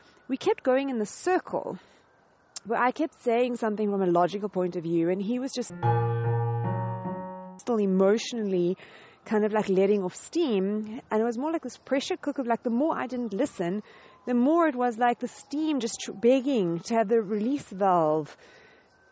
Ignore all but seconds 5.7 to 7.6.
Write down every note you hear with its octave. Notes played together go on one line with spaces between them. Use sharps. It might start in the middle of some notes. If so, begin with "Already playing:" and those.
Already playing: F3
A#2 G#5
A#2
F#3
F#3